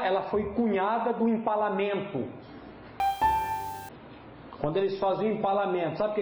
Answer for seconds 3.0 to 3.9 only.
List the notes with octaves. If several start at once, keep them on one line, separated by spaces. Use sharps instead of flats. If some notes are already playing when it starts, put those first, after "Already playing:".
Already playing: G5
A5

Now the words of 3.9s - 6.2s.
Quando eles faziam empalamento, sabe